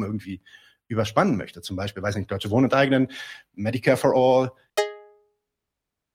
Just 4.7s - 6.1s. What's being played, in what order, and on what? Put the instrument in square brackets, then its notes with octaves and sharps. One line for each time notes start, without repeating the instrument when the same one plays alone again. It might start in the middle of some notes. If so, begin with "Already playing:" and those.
[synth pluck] G#4 D#5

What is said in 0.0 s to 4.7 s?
irgendwie überspannen möchte. Zum Beispiel, weiß nicht, Deutsche Wohnen enteignen, Medicare for All